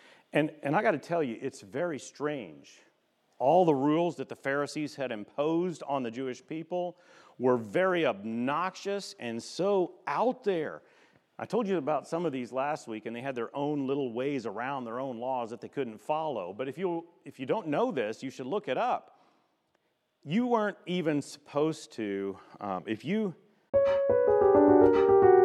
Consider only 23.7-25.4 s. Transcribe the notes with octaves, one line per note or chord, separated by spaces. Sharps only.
C#5
B4
G#4
G4
D4
F#4
A#4
G4
G4
F#4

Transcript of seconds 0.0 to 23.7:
and, and I got to tell you, it's very strange. All the rules that the Pharisees had imposed on the Jewish people were very obnoxious and so out there. I told you about some of these last week, and they had their own little ways around their own laws that they couldn't follow. But if you, if you don't know this, you should look it up. You weren't even supposed to, um, if you,